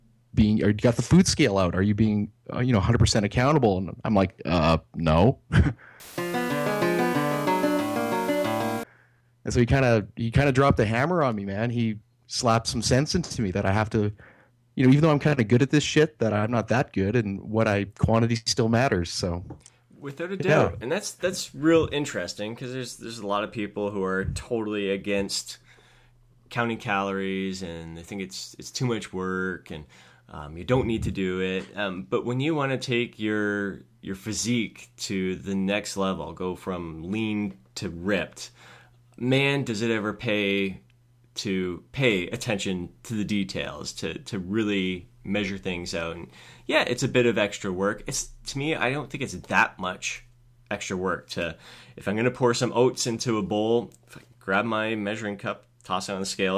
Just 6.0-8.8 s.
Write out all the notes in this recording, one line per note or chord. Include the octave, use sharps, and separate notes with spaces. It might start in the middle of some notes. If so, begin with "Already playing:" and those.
F3
B3
D3
G#3
F3
B3
D3
G#3
F#3
D4
A2
A#3
F#3
D4
A2
A#3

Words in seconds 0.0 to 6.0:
being? Are you got the food scale out? Are you being uh, you know 100 percent accountable?" And I'm like, "Uh, no."